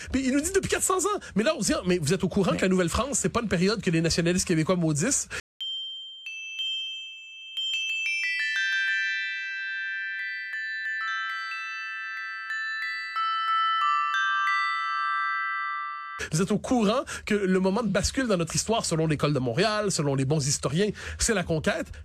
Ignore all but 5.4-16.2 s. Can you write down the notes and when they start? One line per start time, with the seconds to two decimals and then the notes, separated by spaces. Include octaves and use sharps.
5.61 G7
6.26 E7
6.59 G7
7.57 G7
7.74 E7
7.90 E7
8.06 D7
8.23 B6
8.39 A6
8.56 G6
8.73 G6
8.88 A6
10.19 B6
10.53 A6
10.85 A6
11.01 E6
11.08 G6
11.30 B6
11.51 E7
12.17 B6
12.50 A6
12.82 B6
13.16 E6
13.48 E6
13.81 D6
14.14 G6
14.47 B6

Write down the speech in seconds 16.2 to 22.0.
Vous êtes au courant que le moment de bascule dans notre histoire, selon l'école de Montréal, selon les bons historiens, c'est la conquête